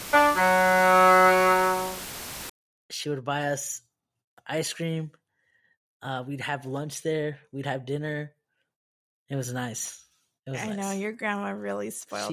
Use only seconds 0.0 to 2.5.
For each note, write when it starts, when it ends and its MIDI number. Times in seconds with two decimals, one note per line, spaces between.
0.12 0.30 62
0.36 1.96 54